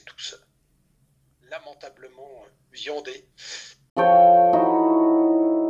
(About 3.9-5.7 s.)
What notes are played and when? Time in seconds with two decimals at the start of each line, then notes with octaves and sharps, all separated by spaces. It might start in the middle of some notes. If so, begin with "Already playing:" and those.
3.96 F3 A4 C#5 G5
4.53 D#4 E4 F#4